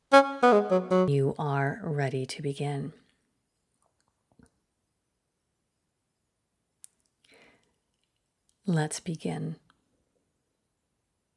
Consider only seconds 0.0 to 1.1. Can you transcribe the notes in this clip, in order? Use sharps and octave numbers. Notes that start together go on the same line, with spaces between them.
C#4
B3
G#3
F#3
F#3